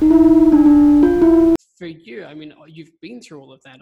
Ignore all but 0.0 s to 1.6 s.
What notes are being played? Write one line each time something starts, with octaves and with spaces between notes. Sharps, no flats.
D#4
E4
D#4
D4
D4
F4
E4